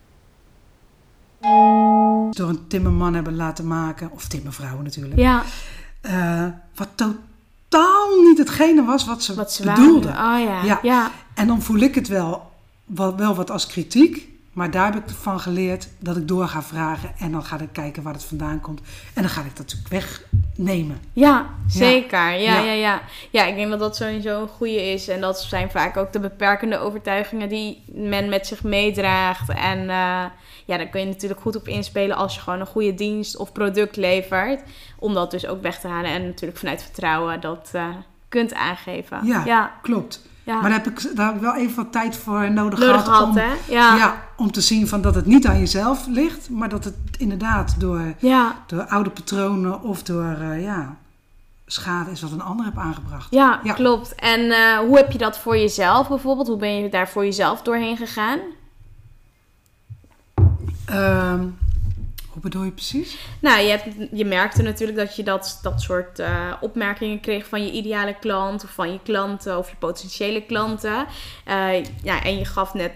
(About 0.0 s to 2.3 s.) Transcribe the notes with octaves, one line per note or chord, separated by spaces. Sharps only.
A3 G#4 D#5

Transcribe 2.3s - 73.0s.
door een timmerman hebben laten maken. Of timmervrouw natuurlijk. Ja. Eh, wat totaal niet hetgene was wat ze, wat bedoelden. Oh, ja. Ja. En dan voel ik het wel, wel wat als kritiek. Maar daar heb ik van geleerd dat ik door ga vragen. En dan ga ik kijken waar het vandaan komt. En dan ga ik dat natuurlijk wegnemen. Ja, zeker. Ja, ja, ja. Ja, ik denk dat dat sowieso een goede is. En dat zijn vaak ook de beperkende overtuigingen die men met zich meedraagt. En eh, ja, daar kun je natuurlijk goed op inspelen als je gewoon een goede dienst of product levert. Om dat dus ook weg te halen. En natuurlijk vanuit vertrouwen dat eh, kunt aangeven. Ja. klopt. Maar daar heb, ik, daar wel even wat tijd voor nodig, nodig gehad. Om, ja. om te zien van dat het niet aan jezelf ligt, maar dat het inderdaad door, door oude patronen of door eh, ja, schade is wat een ander heb aangebracht. Ja, klopt. En eh, hoe heb je dat voor jezelf bijvoorbeeld? Hoe ben je daar voor jezelf doorheen gegaan? Ehm, wat bedoel je precies? Nou, je, hebt, je merkte natuurlijk dat je dat, dat soort eh, opmerkingen kreeg van je ideale klant of van je klanten of je potentiële klanten. Eh, ja, en je gaf net